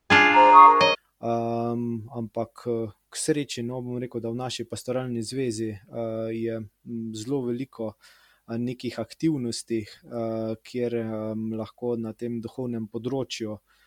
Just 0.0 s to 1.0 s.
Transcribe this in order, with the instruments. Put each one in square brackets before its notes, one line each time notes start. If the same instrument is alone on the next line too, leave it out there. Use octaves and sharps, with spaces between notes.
[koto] D4 F4 G#4 [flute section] G#5
[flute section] C5 [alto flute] A#5
[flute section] F5 C#6 D#6
A#4
[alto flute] C#5 [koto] D#5